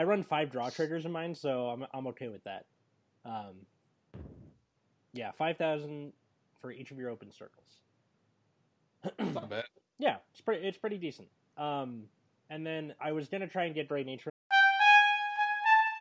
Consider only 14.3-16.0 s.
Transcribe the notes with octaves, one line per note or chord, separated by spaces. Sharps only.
G5
G#5
G#5
A5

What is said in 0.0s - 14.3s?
run five draw triggers in mine, so I'm I'm okay with that. Um, yeah, five thousand for each of your open circles. Not bad. Yeah, it's pretty it's pretty decent. Um, and then I was gonna try and get Great Nature